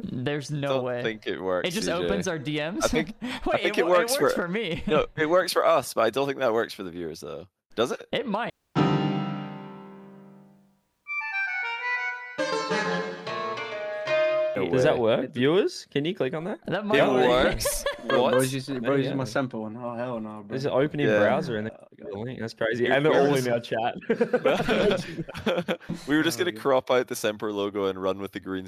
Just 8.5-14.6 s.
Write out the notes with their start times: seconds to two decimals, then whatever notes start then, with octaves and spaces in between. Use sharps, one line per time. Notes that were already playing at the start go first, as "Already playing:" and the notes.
8.76 F2 D3 D#3 G3
11.08 D6
11.21 A5
11.32 G5
11.47 F#5
11.63 A#4
11.81 B4
11.97 F#5
12.38 D4 C5
12.52 A4
12.71 G3 G#3
12.85 F2
13.27 A#2 A3
13.57 A#3 D4
13.72 G#3
14.06 D#4 F4 A#4 D#5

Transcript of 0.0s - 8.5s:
There's no don't way. think it works. it just CJ. opens our DMs. I think- Wait, I think it, it works it works for- for, me. No, it works for us, but I don't think that works for the viewers, though. Does it? It might.